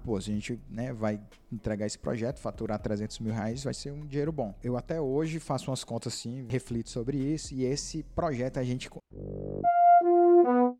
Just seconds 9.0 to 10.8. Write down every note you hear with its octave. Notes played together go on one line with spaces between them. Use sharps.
G1
F5
F4
B3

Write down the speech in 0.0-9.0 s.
Pô, se a gente né, vai entregar esse projeto, faturar 300 mil reais, vai ser um dinheiro bom. Eu até hoje faço umas contas assim, reflito sobre isso, e esse projeto a gente